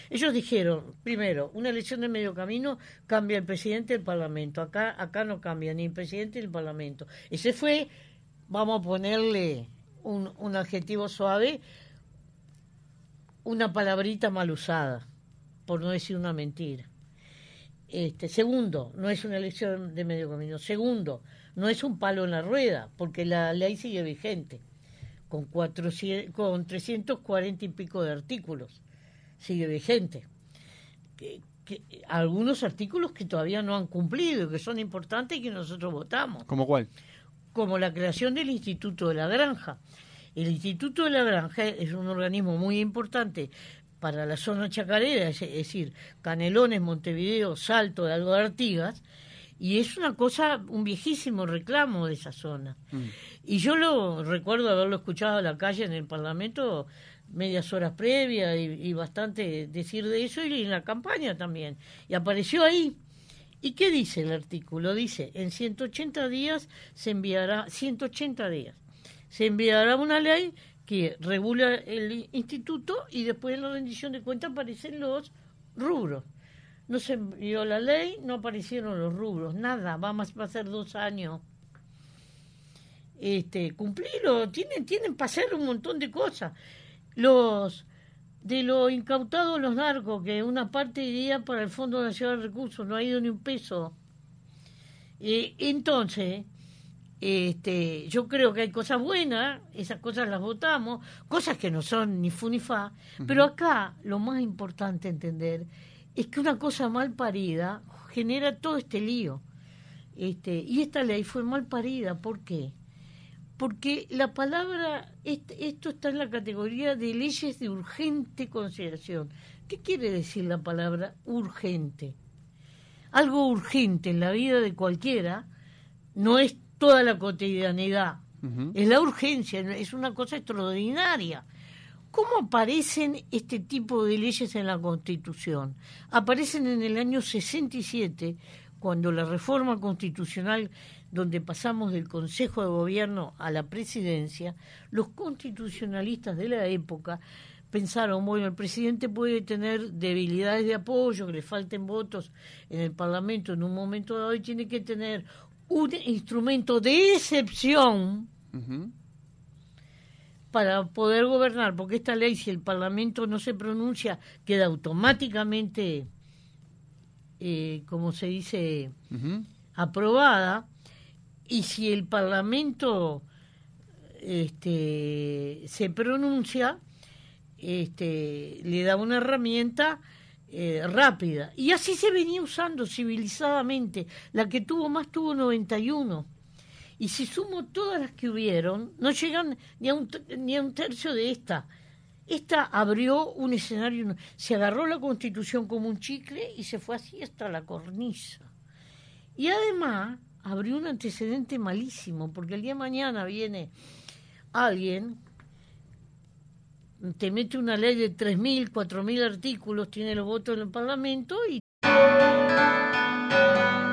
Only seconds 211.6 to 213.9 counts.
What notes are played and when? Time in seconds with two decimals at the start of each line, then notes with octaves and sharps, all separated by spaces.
211.83 A2 F#3 A3 B3 D4
212.19 B3 D4
212.49 E4
212.57 B3 D4
212.93 B3
213.30 A2 G3 B3
213.55 B3